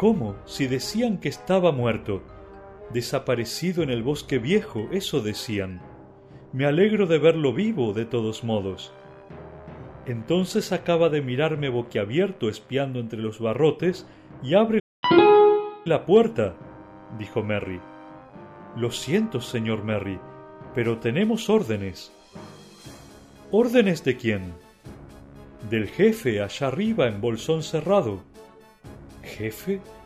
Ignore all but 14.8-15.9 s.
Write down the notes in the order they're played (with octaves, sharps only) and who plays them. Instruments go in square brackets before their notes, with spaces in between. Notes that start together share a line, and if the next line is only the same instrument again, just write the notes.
[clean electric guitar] B5
F4
G#4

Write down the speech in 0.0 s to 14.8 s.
¿cómo? Si decían que estaba muerto. Desaparecido en el bosque viejo, eso decían. Me alegro de verlo vivo, de todos modos. Entonces acaba de mirarme boquiabierto espiando entre los barrotes y abre